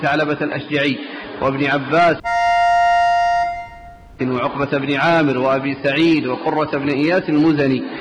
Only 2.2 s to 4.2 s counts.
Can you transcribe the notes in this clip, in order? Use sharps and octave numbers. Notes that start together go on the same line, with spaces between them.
F5 A#5